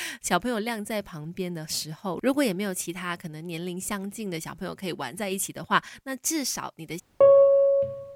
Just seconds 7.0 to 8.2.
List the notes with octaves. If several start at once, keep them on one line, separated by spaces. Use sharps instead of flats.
C#5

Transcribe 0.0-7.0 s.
小朋友晾在旁边的时候，如果也没有其他可能年龄相近的小朋友可以玩在一起的话，那至少你的。